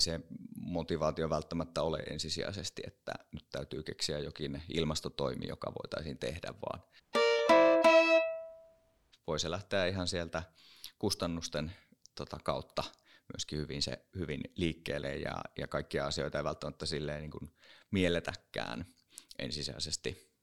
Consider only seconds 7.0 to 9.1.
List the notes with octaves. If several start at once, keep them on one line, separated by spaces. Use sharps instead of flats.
A#4 D5
E4 C5
E4 E5